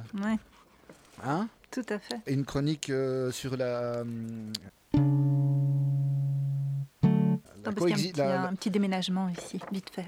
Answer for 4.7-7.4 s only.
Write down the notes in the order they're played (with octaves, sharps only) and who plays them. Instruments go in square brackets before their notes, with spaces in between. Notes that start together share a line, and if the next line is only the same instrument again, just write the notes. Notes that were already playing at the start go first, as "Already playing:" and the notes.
[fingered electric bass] C#3 D4
D3 F#3 A3